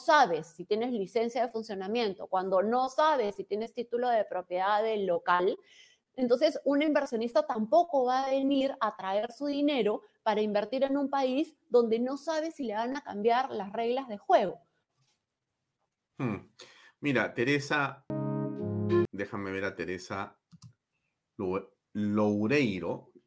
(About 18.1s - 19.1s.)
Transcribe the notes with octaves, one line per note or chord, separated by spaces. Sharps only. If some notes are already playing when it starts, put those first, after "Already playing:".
Already playing: C#3 G#3 D#4
G#2 F3 G#3
F4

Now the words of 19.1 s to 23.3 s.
déjame ver a Teresa Loureiro,